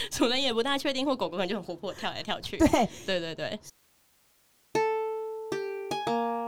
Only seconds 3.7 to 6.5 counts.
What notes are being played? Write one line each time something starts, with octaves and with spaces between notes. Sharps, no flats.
A4
G4
G#5
A#3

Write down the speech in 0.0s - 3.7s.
主人也不大确定，或狗狗可能就很活泼跳来跳去。对对对对。